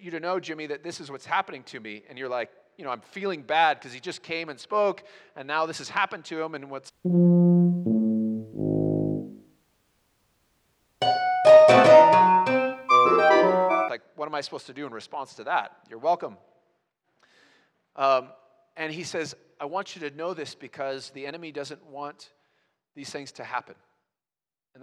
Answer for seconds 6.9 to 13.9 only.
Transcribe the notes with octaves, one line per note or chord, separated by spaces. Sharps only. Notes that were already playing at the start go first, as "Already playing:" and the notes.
F3
A2
G#1
F#5
D#5 G#5 A#5
A3 B3 C4 F#4
E3 D4 D#5 A#5
F#3
C4
B2 C6 D6
C2 F2 F#4 G#4 E6
D#5 G5
E2 D#4 F4 G4 B5
F#3
E4 E5 F#5 D6